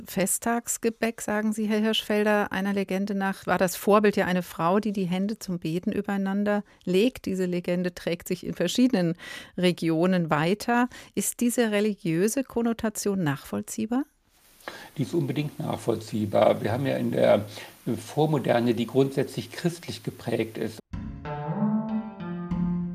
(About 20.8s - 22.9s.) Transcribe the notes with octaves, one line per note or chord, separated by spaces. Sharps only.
C#3
D3
A3
G3
F3
F3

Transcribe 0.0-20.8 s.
Festtagsgebäck, sagen Sie, Herr Hirschfelder. Einer Legende nach war das Vorbild ja eine Frau, die die Hände zum Beten übereinander legt. Diese Legende trägt sich in verschiedenen Regionen weiter. Ist diese religiöse Konnotation nachvollziehbar? Die ist unbedingt nachvollziehbar. Wir haben ja in der Vormoderne, die grundsätzlich christlich geprägt ist.